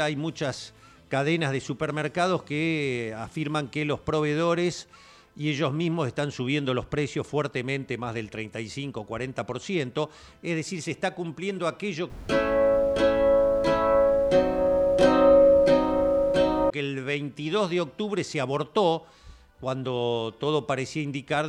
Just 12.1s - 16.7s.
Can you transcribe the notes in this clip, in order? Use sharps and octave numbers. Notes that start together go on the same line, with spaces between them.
A3 C#4 E4
A3 C#4 E4
A3 C#4 E4
F#3 C4 D#4
F#3 C4 D#4
F#3 C4 D#4
F#3 C4 D#4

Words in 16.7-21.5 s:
que el 22 de octubre se abortó, cuando todo parecía indicar